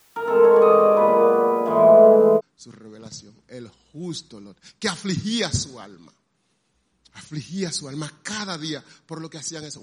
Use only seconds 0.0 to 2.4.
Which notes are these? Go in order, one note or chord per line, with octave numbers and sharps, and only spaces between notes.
A#4
B2 G#3 C4 A4
C#5
D5
D#5
D5
A#2 F#3 B3 B4
A2 E3 G#3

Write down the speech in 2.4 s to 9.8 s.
su revelación, el justo Lot, que afligía su alma. Afligía su alma cada día por lo que hacían eso.